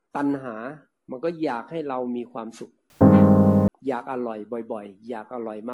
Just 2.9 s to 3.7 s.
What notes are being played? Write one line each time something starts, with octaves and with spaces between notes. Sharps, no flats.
G2 D#3 G#3 C4